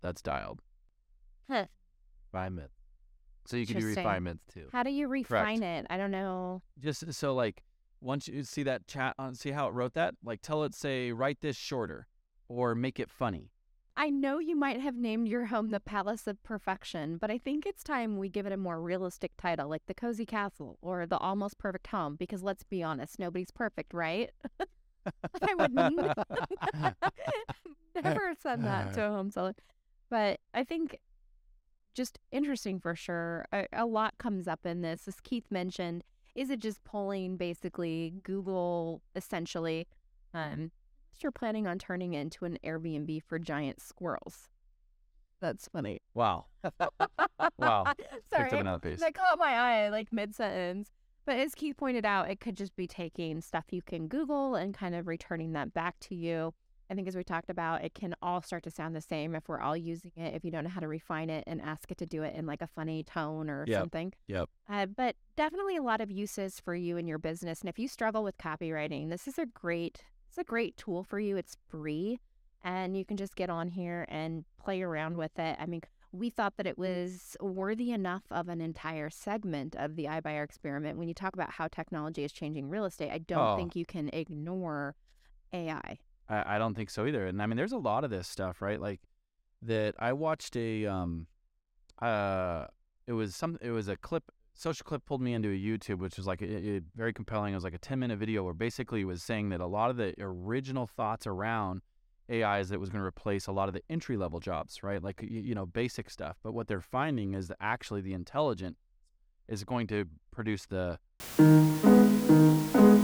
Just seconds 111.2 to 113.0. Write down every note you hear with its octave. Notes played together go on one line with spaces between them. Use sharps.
D#3
G#3 B3
D#3
G#3 B3